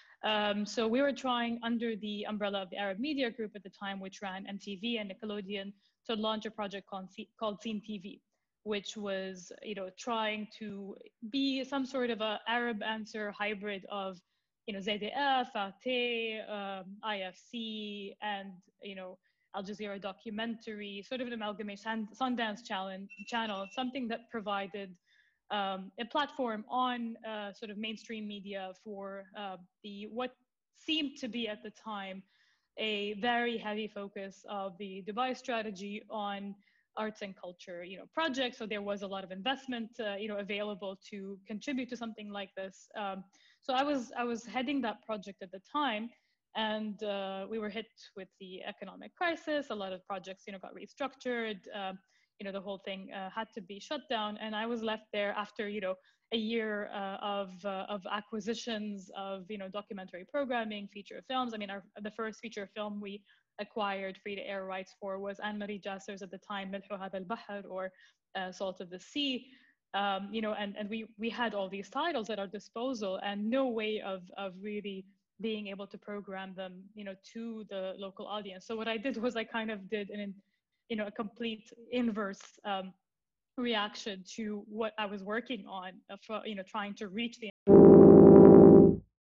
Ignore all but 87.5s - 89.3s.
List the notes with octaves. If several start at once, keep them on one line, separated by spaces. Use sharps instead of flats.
A1 F2 G3